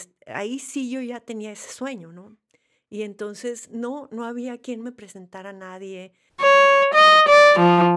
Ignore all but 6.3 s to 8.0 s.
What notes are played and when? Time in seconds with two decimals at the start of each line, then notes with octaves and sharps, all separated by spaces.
6.41 C#5
6.94 D#5
7.29 D5
7.58 F3